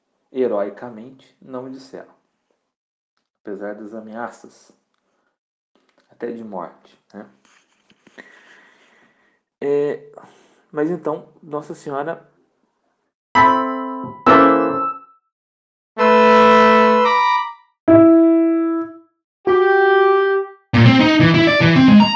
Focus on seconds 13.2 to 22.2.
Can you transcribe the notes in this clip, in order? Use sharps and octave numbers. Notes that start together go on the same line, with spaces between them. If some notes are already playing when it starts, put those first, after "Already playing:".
C4 A4 E5 B5
E3 A#3 C#4 A4 C5 E5 E6
A3 B4 C6 E6
A#5 B5 D6
E4
F#4 G4
A#2
C4
D#4
E3
E4
D5
E3
C4
G#3
A#5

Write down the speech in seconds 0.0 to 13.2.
heroicamente não disseram, apesar das ameaças, até de morte. Né? É, mas então, Nossa Senhora,